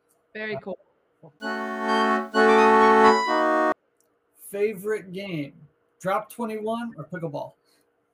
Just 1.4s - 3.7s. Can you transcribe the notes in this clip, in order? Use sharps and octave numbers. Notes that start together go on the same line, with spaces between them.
A3 C#4 F#4 A4 F#6
G6
A3 C#4 F#4 A4 F#6
D6
D#6
C#6
B5
A#3 D#4 F#4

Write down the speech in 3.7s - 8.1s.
Favorite game? Drop 21 or pickleball?